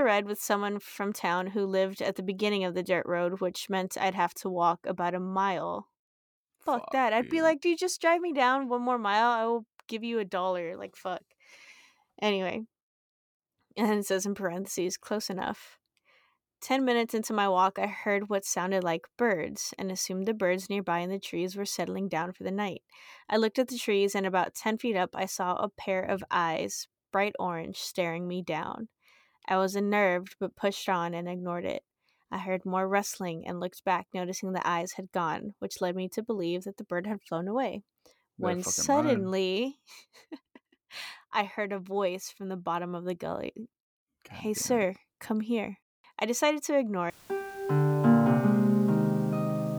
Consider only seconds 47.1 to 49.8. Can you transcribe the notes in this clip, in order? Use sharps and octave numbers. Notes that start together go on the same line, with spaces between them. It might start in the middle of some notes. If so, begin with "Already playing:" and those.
G4
D3
A#2
C3
G#3
D#3
D#5